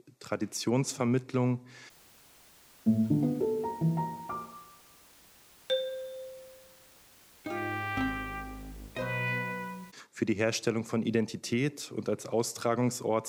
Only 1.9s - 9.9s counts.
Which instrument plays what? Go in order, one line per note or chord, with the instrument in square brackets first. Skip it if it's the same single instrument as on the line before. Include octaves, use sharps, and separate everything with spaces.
[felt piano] A2
D3
B3
A4
A#5
E3
A#5
D6
[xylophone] C5
[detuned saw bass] G#2 [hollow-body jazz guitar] D#4 F4 [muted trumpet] G4
[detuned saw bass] G#1 [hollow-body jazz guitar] C4 G5
[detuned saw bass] B2 [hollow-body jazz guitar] F#3 C5 D#5 [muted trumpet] B4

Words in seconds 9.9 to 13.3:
für die Herstellung von Identität und als Austragungsort